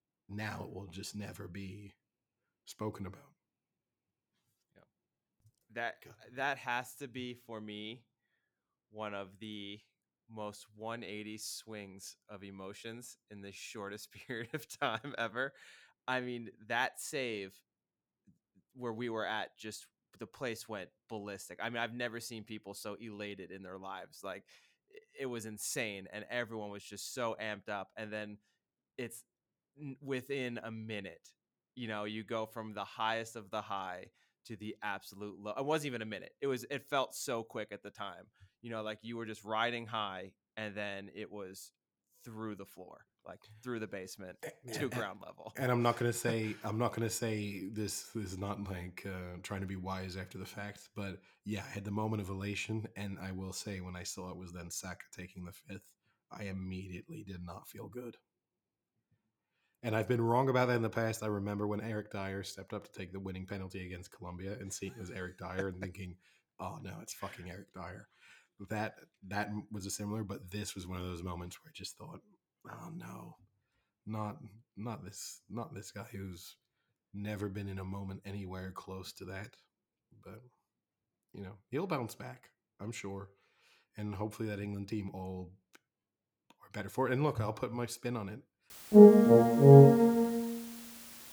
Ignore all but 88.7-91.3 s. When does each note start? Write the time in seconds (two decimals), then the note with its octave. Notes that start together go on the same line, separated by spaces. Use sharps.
88.94 G#3 A#3
89.27 A#2
89.60 C#3 A#3